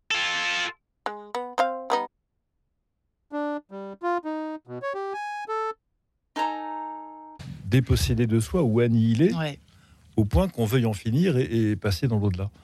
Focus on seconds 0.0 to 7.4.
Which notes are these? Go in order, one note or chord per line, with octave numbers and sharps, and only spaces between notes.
F4 A4
G#3
B3
C4 C5 F5
G3 B3 D#4
D4
G3
F4
D#4
B2
C#5
G4
G#5
A4
D#4 A4 G#5 A#5